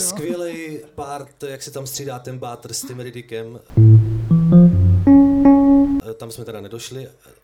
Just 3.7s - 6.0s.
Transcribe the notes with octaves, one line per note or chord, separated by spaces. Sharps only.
A2
G1
E3
F3
F#2
C#4
C#4